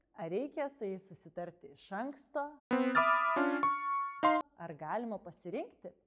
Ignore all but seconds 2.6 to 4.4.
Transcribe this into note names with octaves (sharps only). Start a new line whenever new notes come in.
B3 C4
E5 B5 D6 D#6 F6 A6
C#4 D4 F4
C#6
D#4 F5 C6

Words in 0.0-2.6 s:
Ar reikia su jais susitarti iš anksto,